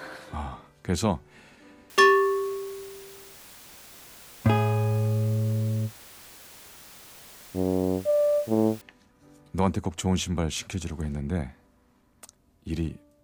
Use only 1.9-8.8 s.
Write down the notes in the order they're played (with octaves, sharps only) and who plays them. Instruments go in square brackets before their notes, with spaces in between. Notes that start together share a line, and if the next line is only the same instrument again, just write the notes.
[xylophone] G4 C#6 A6
[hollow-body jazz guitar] A2 G#4
[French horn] F#2
D5
A2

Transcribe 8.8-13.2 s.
너한테 꼭 좋은 신발 신겨주려고 했는데 일이